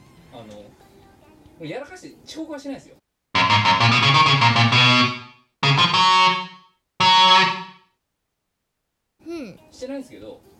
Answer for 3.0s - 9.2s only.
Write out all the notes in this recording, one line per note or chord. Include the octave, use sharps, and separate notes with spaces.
F#2
G#2
F#2
A#2
B2
C#3
D#3
C#3
A#2
A#2
B2
C#3
F3
F#3
F#3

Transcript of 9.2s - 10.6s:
うん。してないんですけど